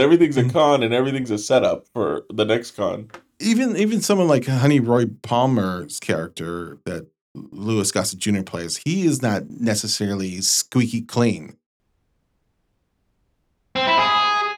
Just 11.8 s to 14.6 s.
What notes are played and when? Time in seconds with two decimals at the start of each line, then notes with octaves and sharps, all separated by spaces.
13.76 C4
13.87 E4
13.99 G#4